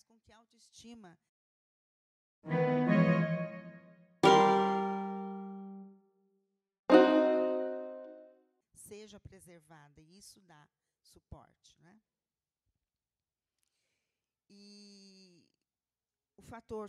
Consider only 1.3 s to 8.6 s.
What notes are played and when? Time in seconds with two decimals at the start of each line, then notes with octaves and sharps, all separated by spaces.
2.45 D#3 E3 B3
2.85 E3 F3 G#3 F4 C#5 D#5
4.23 G3 A#4 C6
6.90 C4 D#4 F#4